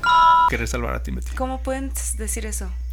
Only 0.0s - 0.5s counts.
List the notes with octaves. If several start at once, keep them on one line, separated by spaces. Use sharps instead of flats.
B5 E6 F6